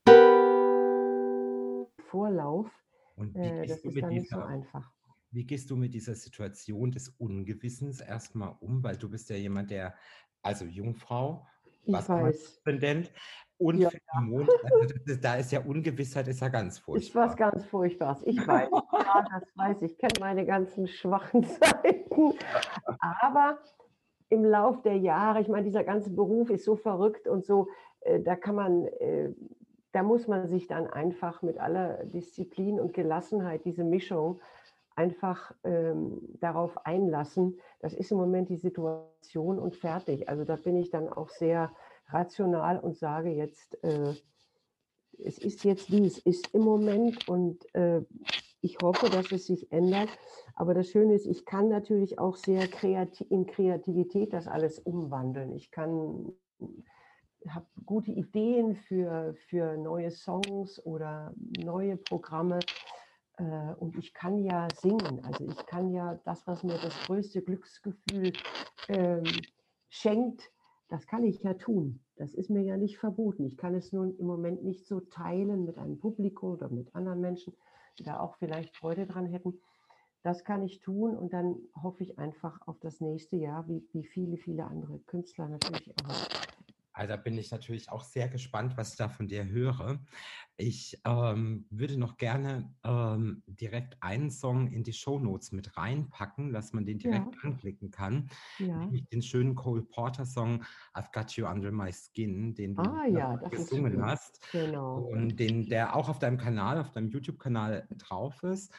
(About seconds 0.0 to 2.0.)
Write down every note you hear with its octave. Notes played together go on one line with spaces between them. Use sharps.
B3 G4 A#4 B4 F#5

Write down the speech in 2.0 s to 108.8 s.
Vorlauf. Und wie Äh, Das ist dann nicht so einfach. Wie gehst du mit dieser Situation des Ungewissens erstmal um? Weil du bist ja jemand, der, also Jungfrau, Ich was weiß. Und Ja. für den Mond, also das da ist ja Ungewissheit, ist ja ganz Ist was furchtbar. ganz Furchtbares. Ich weiß. Ja, das weiß ich. Ich kenne meine ganzen schwachen Seiten. Aber im Lauf der Jahre, ich meine, dieser ganze Beruf ist so verrückt und so, äh, da kann man, äh, da muss man sich dann einfach mit aller Disziplin und Gelassenheit, diese Mischung, einfach ähm, darauf einlassen. Das ist im Moment die Situation und fertig. Also da bin ich dann auch sehr rational und sage jetzt, äh, es ist jetzt wie es ist im Moment und äh, ich hoffe, dass es sich ändert. Aber das Schöne ist, ich kann natürlich auch sehr kreativ, in Kreativität das alles umwandeln. Ich kann, habe gute Ideen für, für neue Songs oder neue Programme. Äh, und ich kann ja singen. Also ich kann ja das, was mir das größte Glücksgefühl ähm, schenkt, das kann ich ja tun. Das ist mir ja nicht verboten. Ich kann es nun im Moment nicht so teilen mit einem Publikum oder mit anderen Menschen, die da auch vielleicht Freude dran hätten. Das kann ich tun und dann hoffe ich einfach auf das nächste Jahr, wie, wie viele, viele andere Künstler natürlich auch. Also da bin ich natürlich auch sehr gespannt, was ich da von dir höre. Ich ähm, würde noch gerne ähm, direkt einen Song in die Shownotes mit reinpacken, dass man den direkt Ja. anklicken kann. Ja, den schönen Cole Porter Song I've Got You Under My Skin, den du Ah, ja, gesungen hast. genau. Und den, der auch auf deinem Kanal, auf deinem YouTube-Kanal drauf ist.